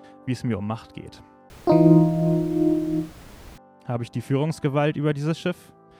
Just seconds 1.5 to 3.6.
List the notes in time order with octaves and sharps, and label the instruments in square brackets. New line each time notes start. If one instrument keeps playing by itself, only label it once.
[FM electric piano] E3 D#4 F4